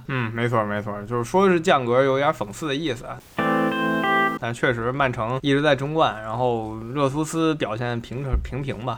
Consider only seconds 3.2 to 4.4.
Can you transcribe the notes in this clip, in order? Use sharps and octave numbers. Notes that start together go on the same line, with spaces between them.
E3 A3 C4 D5
C5
G4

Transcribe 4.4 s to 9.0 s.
但确实曼城一直在争冠，然后热苏斯表现平成平平吧。